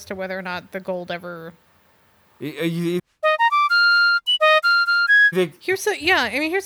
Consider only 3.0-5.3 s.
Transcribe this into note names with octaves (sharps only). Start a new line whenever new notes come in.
D#5
A#5
D6
F6
F#7
D#5
F6
F6
G#6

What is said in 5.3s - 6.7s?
think Here's the yeah. I mean, here's